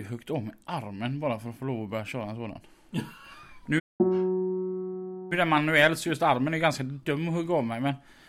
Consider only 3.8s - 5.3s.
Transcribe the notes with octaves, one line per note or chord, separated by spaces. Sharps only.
F#3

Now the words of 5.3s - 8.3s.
är den manuell så just armen är ganska dum att hugga av mig men